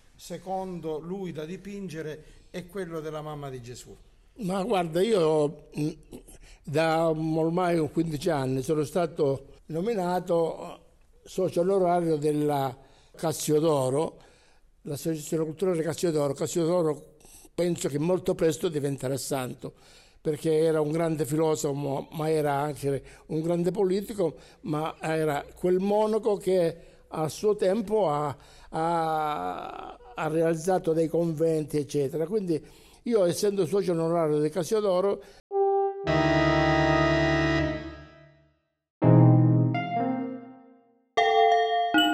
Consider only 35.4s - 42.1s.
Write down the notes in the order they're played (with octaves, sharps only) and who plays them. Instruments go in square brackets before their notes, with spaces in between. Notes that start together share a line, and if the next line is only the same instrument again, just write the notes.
[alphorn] G4
[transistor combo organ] D2 D#4 E4 [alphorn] D#3
[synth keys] B2 E3 G#3 C4 D#4
F5
A#3 C4
[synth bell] A4 F5 G5
F5
D#4 F#7